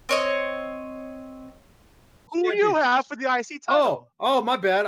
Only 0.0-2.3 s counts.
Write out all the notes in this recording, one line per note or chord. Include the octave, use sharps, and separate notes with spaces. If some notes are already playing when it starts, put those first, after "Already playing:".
C4 C#5 D#5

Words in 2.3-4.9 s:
who do you have for the IC title? oh, oh, my bad.